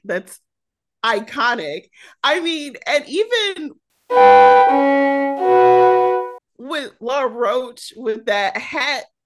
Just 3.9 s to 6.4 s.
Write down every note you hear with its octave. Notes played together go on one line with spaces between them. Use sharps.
B4 G5
C#4
F#4 B4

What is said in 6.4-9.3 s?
with Law Roach with that hat